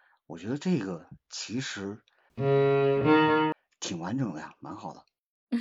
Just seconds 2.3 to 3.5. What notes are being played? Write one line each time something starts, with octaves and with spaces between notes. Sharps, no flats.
C#3
D#3